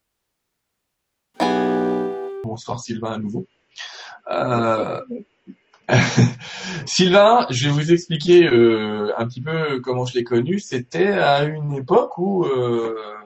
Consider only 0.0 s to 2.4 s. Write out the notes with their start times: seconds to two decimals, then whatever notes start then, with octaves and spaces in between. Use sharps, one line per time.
1.40 B1 E3 B3 G4 G#4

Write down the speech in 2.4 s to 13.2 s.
Bonsoir Sylvain à nouveau. Euh... Sylvain, je vais vous expliquer euh, un petit peu comment je l'ai connu. C'était à une époque où euh,